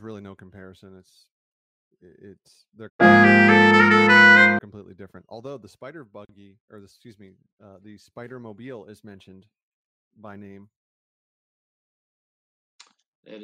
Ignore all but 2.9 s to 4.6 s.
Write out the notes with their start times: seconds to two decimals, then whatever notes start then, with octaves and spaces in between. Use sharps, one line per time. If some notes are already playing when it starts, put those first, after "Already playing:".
3.00 G#2 F3 A#3 G#4
3.24 G4
3.49 A4
3.72 A4
3.81 A#4
3.90 A4
4.09 B4
4.36 C5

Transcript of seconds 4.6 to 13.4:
completely different. Although the spider buggy or the excuse me, uh, the spider mobile is mentioned by name. It